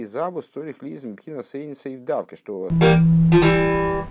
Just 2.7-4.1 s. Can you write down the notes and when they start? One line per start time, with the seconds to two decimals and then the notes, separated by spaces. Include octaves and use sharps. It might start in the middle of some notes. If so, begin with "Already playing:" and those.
Already playing: E3
2.81 G3 A#3
3.32 F3
3.42 E3 G3